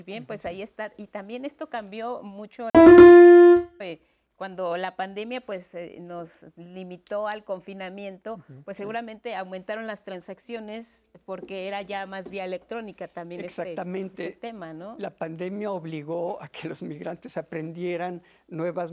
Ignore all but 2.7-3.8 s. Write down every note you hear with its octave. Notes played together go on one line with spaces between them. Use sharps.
E4
F4
F4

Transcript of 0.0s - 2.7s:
bien, pues ahí está. Y también esto cambió mucho